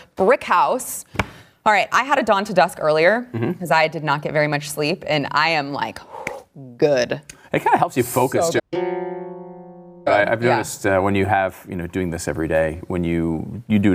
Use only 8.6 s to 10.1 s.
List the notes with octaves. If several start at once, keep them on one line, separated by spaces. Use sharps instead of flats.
F3 F#3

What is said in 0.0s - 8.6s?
Brick House. All right. I had a dawn to dusk earlier Mm-hmm. because I did not get very much sleep, and I am like good. It kind of helps you focus So too.